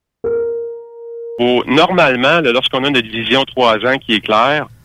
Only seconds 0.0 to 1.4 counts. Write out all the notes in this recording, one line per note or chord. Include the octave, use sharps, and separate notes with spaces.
A#4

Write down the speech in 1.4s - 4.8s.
normalement, lorsqu'on a notre vision trois ans qui est claire,